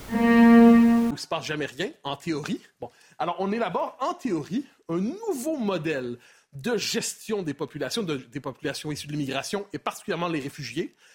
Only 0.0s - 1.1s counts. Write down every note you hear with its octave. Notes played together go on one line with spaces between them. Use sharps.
A#3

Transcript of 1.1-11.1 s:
il ne se passe jamais rien, en théorie. Bon. Alors, on élabore en théorie un nouveau modèle de gestion des populations, des populations issues de l'immigration et particulièrement les réfugiés,